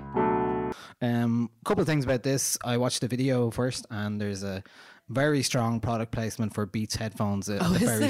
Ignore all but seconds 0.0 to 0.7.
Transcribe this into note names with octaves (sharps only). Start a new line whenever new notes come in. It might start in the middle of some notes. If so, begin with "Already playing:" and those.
Already playing: C#2
B2 F#3 A3 D4